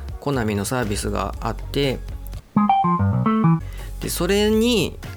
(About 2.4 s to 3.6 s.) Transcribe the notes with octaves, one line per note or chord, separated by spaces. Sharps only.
G#3
G5
F3
G2
B1
A3
E3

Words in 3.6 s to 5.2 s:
でそれに